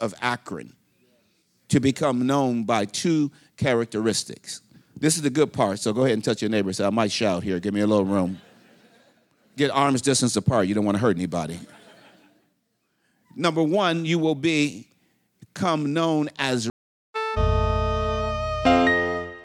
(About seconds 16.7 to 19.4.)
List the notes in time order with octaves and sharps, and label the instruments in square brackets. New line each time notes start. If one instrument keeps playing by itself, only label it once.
[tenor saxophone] A4
[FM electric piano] G1 E2 A#2 [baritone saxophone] A3 [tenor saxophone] D#5
[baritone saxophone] F2 [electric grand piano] C4 F5
[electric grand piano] A#6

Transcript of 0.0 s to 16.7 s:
of Akron to become known by two characteristics. This is the good part, so go ahead and touch your neighbor. I might shout here, give me a little room. Get arms distance apart, you don't want to hurt anybody. Number one, you will be, become known as